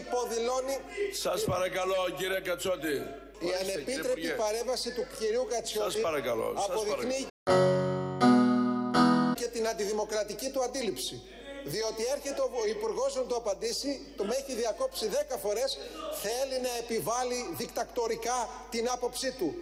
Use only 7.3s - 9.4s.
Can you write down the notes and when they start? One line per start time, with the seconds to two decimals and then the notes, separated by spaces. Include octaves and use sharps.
7.47 F#2 C#3 F#3 C#4
8.21 B2 G#3 B3
8.94 E3 G#3 B3 D#4